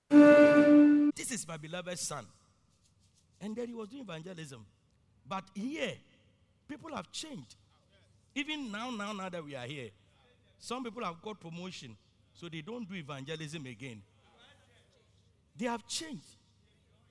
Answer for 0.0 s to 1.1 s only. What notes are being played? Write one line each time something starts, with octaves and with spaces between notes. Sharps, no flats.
D4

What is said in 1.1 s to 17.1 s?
This is my beloved son. And then he was doing evangelism. But here, people have changed. Even now, now, now that we are here, some people have got promotion, so they don't do evangelism again. They have changed.